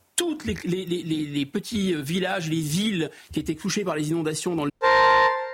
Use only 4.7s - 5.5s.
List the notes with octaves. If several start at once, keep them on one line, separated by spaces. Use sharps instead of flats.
A#4 C5 A5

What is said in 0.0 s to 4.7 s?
tous les, les, petits villages, les villes qui étaient touchées par les inondations dans le